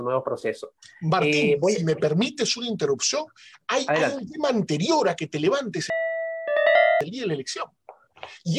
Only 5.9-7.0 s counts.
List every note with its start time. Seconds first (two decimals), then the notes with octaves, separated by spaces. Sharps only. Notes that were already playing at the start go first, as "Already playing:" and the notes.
Already playing: E5
6.48 D5
6.57 D#5
6.67 E5
6.75 F5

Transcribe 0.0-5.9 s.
nuevos procesos. Martín, eh, voy... si me permites una interrupción, hay, hay, un tema anterior a que te levantes